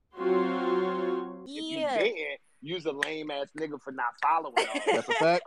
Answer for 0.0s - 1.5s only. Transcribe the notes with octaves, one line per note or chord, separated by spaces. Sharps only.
F#3 C4 F4 F#4 C#5 C6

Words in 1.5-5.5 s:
If you didn't, use a lame ass nigga for not following all That's a fact.